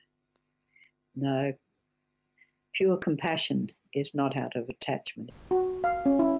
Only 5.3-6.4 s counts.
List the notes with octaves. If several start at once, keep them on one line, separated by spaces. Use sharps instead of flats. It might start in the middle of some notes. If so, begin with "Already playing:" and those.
F#4
F5
C#4
E4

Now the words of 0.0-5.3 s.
No. Pure compassion is not out of attachment.